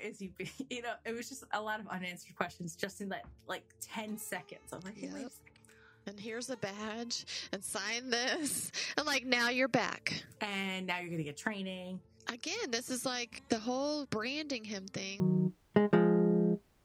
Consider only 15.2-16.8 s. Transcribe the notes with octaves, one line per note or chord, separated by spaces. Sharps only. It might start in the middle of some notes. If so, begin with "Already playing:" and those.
Already playing: D#3 F#3
G#3
F3 G#3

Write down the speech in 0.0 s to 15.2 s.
Is he, be, you know, it was just a lot of unanswered questions just in that like 10 seconds. I'm like, hey, wait a Yep. And here's a badge and sign this, and like now you're back And now you're going to get training. again. This is like the whole branding him thing.